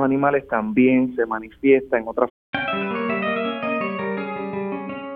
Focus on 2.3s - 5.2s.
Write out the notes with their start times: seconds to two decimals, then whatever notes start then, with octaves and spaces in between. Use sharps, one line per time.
2.54 C#4 G5
2.68 E5
2.73 G3
2.81 B4
2.91 A#3 C#5
3.09 G3 E5
3.22 A#3 D#5
3.36 E5
3.45 C#4
3.63 A#3 D#5
3.80 G3 C#5
3.99 G3 A#4
4.17 C#4 G#4
4.36 G3
4.53 G3
4.72 C#4
4.89 C#4